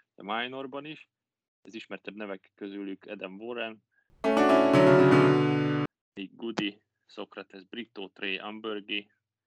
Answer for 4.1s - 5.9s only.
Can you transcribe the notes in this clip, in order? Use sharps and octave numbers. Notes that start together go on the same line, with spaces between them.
A3 C#4
D4 F#4
C#4 E4
D3 F#3
C#3
C#3
B2 D3